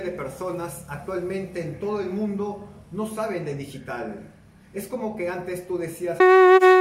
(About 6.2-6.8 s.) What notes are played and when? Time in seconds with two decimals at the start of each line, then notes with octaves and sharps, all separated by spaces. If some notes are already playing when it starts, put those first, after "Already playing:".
Already playing: F#4
6.61 F#4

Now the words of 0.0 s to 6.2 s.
de personas actualmente en todo el mundo no saben de digital es como que antes tú decías